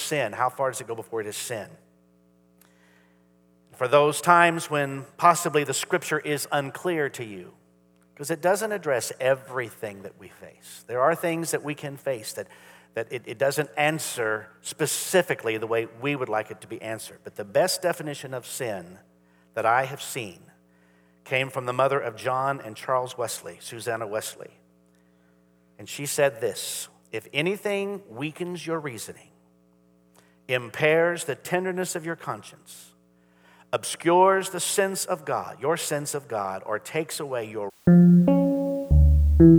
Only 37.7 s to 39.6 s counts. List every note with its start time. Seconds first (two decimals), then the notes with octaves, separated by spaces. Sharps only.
37.87 F3
38.28 C#4
38.91 D2
39.40 E3